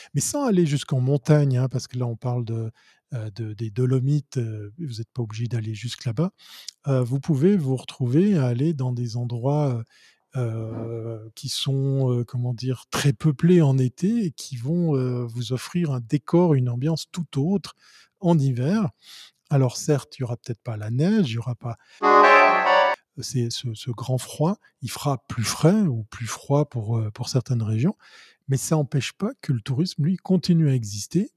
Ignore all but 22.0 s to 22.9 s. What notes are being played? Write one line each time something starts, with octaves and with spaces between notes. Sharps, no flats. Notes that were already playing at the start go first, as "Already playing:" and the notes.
G#3 D4 F#4 G#4
C5 C#5 E5 G5 A5
F#3 D#5
C#5 D5 F#5 A#5 B5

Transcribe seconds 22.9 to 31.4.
ce grand froid. Il fera plus frais ou plus froid pour, pour certaines régions, mais ça empêche pas que le tourisme, lui, continue à exister.